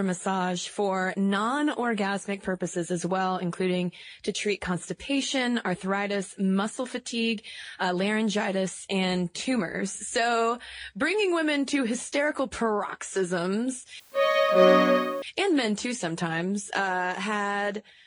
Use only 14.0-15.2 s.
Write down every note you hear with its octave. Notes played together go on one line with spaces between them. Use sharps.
C#5 D#5
F#3 B3 D4 C#5 D#5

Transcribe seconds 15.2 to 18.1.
and men too sometimes, uh, had